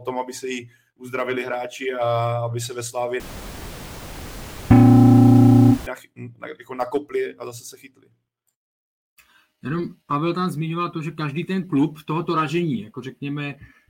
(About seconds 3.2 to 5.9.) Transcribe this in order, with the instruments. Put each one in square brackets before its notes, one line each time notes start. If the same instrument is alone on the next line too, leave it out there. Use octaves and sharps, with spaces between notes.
[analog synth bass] A#2 [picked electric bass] B3 C#4